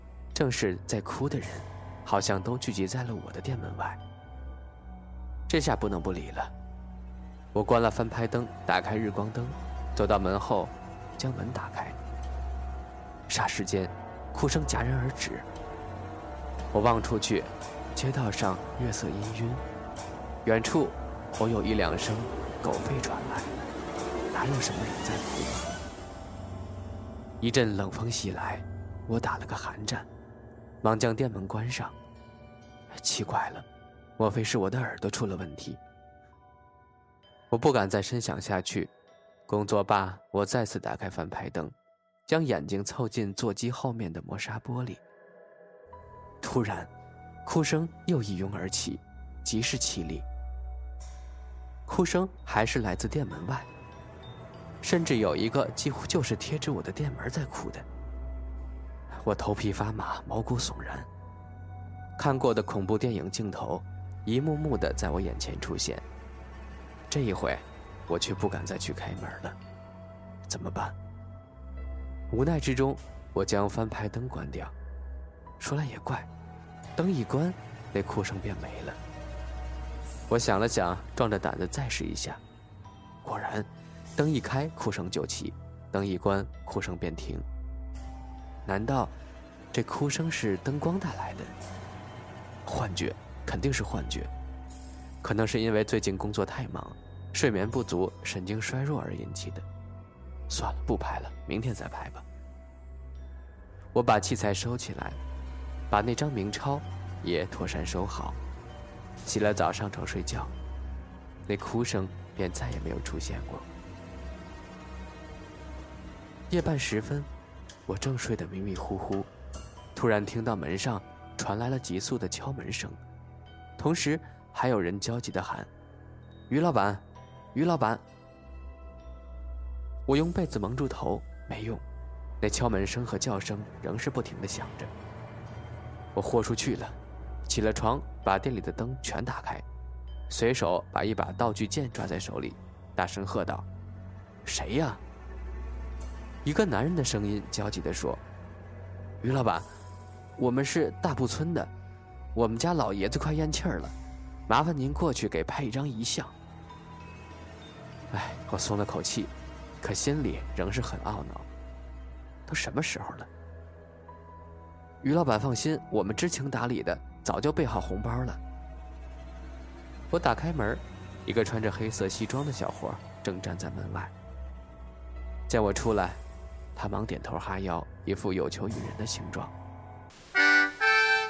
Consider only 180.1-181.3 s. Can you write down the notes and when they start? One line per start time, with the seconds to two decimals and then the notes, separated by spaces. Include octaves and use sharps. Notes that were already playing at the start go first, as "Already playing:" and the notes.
180.35 D4 G4 B4 F#5
180.81 A4 G5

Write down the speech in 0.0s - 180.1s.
正是在哭的人，好像都聚集在了我的店门外。这下不能不理了，我关了翻拍灯，打开日光灯，走到门后，将门打开。霎时间，哭声戛然而止。我望出去，街道上月色氤氲，远处偶有一两声狗吠传来。哪有什么人在哭？一阵冷风袭来，我打了个寒战，忙将店门关上。奇怪了，莫非是我的耳朵出了问题？我不敢再深想下去。工作罢，我再次打开翻拍灯，将眼睛凑近座机后面的磨砂玻璃。突然，哭声又一拥而起，极是凄厉。哭声还是来自店门外。甚至有一个几乎就是贴着我的店门在哭的，我头皮发麻，毛骨悚然。看过的恐怖电影镜头，一幕幕的在我眼前出现。这一回，我却不敢再去开门了。怎么办？无奈之中，我将翻拍灯关掉。说来也怪，灯一关，那哭声便没了。我想了想，壮着胆子再试一下，果然。灯一开，哭声就起；灯一关，哭声便停。难道这哭声是灯光带来的？幻觉，肯定是幻觉。可能是因为最近工作太忙，睡眠不足，神经衰弱而引起的。算了，不拍了，明天再拍吧。我把器材收起来，把那张明钞也妥善收好，洗了澡上床睡觉。那哭声便再也没有出现过。夜半时分，我正睡得迷迷糊糊，突然听到门上传来了急速的敲门声，同时还有人焦急的喊：“于老板，于老板！”我用被子蒙住头，没用，那敲门声和叫声仍是不停的响着。我豁出去了，起了床，把店里的灯全打开，随手把一把道具剑抓在手里，大声喝道：“谁呀？”一个男人的声音焦急地说：“于老板，我们是大布村的，我们家老爷子快咽气儿了，麻烦您过去给拍一张遗像。”哎，我松了口气，可心里仍是很懊恼。都什么时候了？于老板放心，我们知情达理的，早就备好红包了。我打开门，一个穿着黑色西装的小伙正站在门外，见我出来。他忙点头哈腰，一副有求于人的形状。